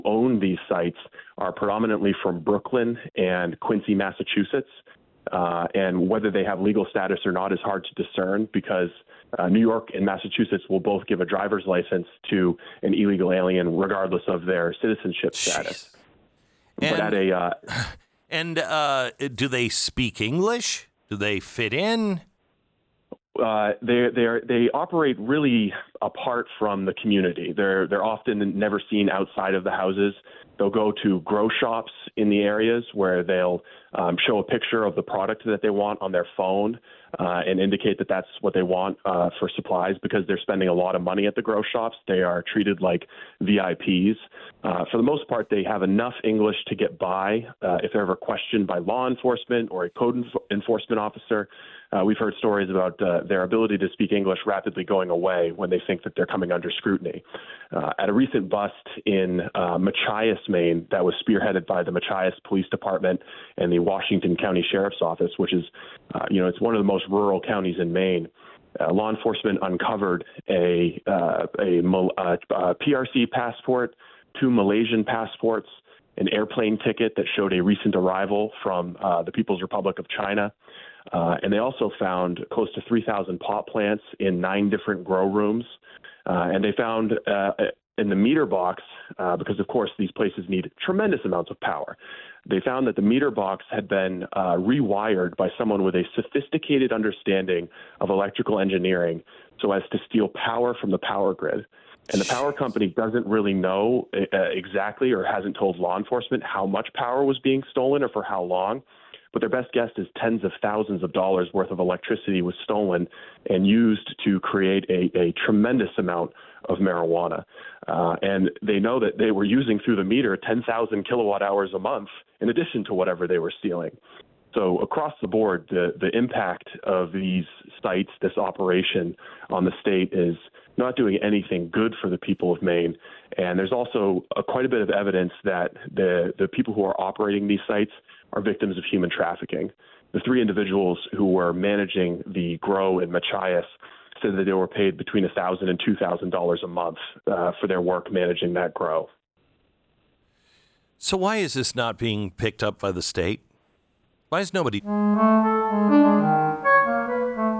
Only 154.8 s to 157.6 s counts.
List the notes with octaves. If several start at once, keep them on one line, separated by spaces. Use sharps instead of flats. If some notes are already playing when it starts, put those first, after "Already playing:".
G#3
A3
A4
G#3
D4
G#3
D#3
C#5
A#3
B4
A3